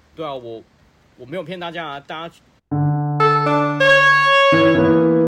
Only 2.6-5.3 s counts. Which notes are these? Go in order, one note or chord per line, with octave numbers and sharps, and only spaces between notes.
D3
A4
D4
C#5
E3
E3 A#3 B3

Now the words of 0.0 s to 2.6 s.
对啊，我我没有骗大家啊，大家。